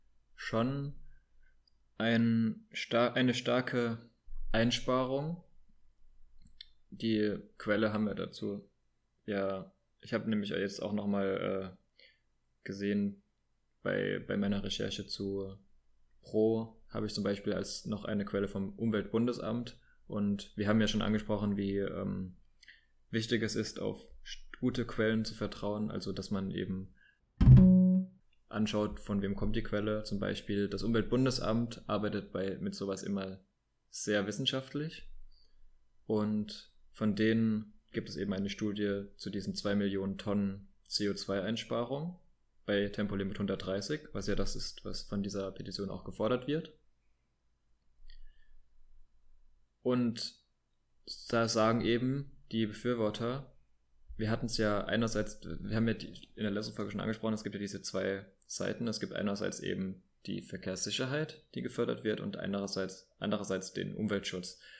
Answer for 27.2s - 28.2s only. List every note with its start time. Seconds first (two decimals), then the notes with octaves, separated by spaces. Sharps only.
27.41 C4
27.46 C3
27.51 F3
27.57 F#3